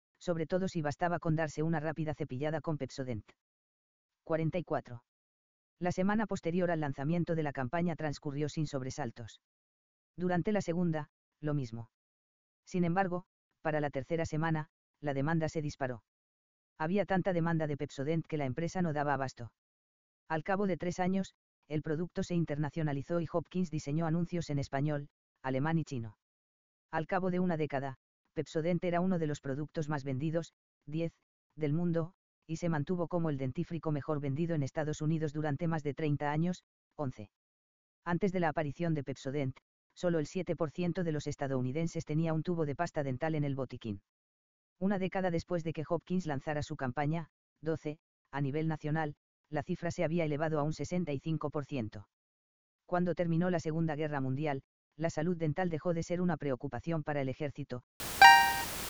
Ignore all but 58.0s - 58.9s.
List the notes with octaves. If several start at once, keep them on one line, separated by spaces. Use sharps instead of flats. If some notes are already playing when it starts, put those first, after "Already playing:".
G5 A#5